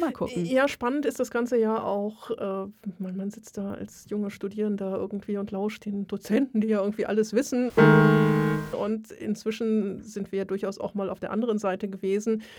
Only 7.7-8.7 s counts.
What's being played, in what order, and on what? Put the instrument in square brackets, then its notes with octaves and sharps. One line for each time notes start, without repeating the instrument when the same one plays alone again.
[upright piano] D#3 G#3 A3